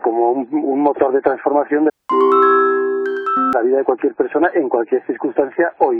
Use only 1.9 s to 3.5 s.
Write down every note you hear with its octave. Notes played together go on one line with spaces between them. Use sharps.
C4 E4 G4 C6
C#6
E6
G#6
G6
G6
E6
C4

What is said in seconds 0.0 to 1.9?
como un, un, motor de transformación de